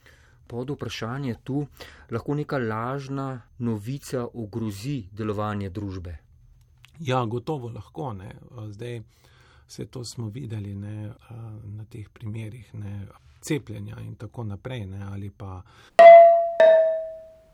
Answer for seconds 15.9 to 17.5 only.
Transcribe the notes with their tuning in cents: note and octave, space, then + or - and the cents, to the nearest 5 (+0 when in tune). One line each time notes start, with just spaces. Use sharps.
E5 +45
E5 -40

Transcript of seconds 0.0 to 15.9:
Pod vprašanje tu lahko neka lažna novica ogrozi delovanje družbe. Ja, gotovo lahko. Ne. Zdaj, Vse to smo videli ne, na teh primerih ne, cepljenja in tako naprej, ne, ali pa